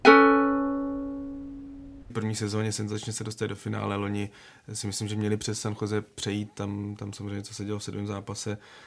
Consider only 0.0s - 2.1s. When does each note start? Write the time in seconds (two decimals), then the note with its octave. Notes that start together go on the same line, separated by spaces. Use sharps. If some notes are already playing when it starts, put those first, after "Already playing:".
0.05 C#4 A4 B4 G#5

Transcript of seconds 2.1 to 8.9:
první sezóně senzačně se dostali do finále loni, si myslím, že měli přes San Jose přejít, tam, tam samozřejmě, co se dělo v sedmém zápase,